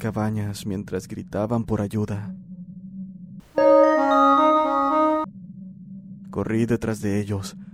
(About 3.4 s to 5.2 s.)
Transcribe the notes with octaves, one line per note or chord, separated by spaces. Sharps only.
D#4 C#5
D#5
C#4
D#6
D#4 D#6
D#4
C#4
D#4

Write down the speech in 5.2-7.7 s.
Corrí detrás de ellos,